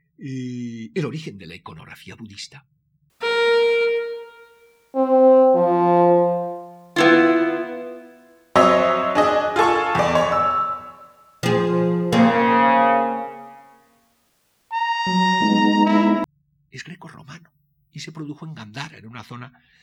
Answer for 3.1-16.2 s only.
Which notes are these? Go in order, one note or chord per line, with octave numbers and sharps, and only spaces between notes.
A#4
C4
F3
B3 E4 F4
F#3 C4 C#5 D#5 E5
D4 G#4 D#5
F4 G#4 A4 C#6
E2 D5
C#5
E6
F3 G#4
C#3 A#3 C4
A#5
F#3
G#3 B3 D#4
E4